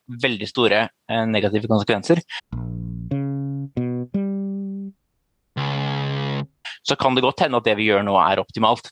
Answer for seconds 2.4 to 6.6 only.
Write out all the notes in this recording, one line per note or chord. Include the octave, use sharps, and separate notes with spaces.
A#1
C#3
B2
G3
C#2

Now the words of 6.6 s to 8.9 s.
så kan det godt hende at det vi gjør nå er optimalt.